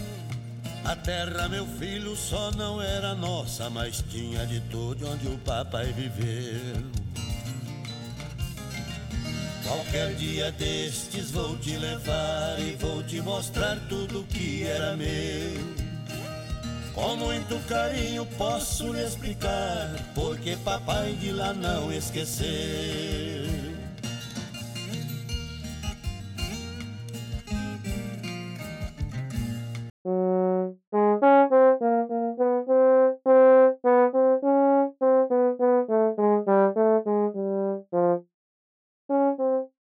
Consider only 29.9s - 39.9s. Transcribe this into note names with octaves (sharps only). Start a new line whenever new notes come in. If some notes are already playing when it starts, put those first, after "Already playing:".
F#3
G#3
C#4
C4
A#3
A#3
B3
C4
C4
B3
C4
C#4
C4
B3
B3
A3
G#3
G3
A3
G#3
G3
F3
C#4
C4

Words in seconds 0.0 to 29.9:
A terra, meu filho, só não era nossa, mas tinha de tudo onde o papai viveu. Qualquer dia destes vou te levar e vou te mostrar tudo que era meu. Com muito carinho posso lhe explicar, porque papai de lá não esqueceu.